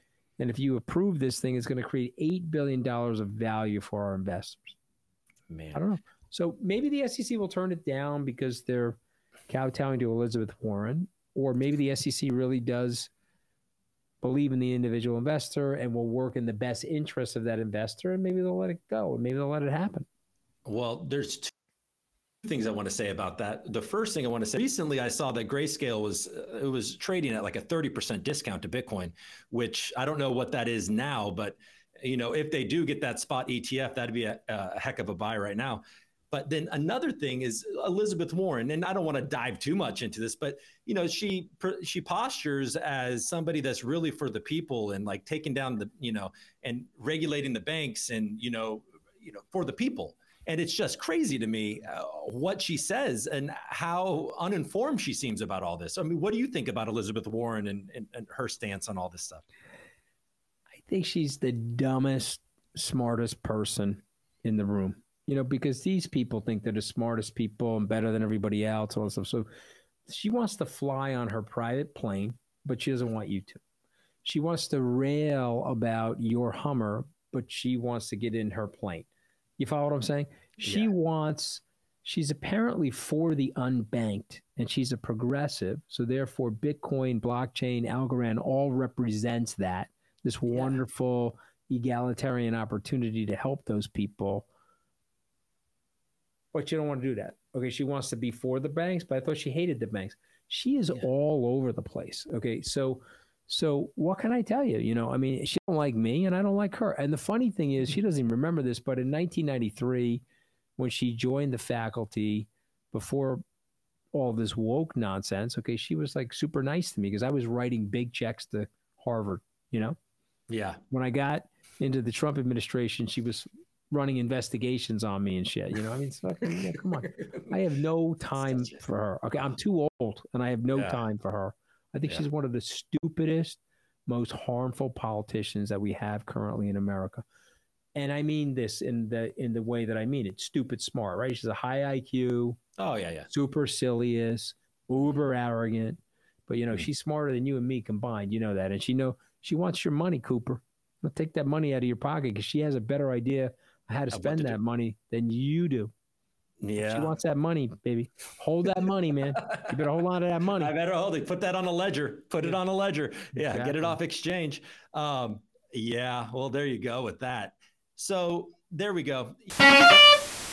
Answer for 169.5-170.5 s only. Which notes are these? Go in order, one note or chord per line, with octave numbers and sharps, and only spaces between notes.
C#4
C#4
F5
D5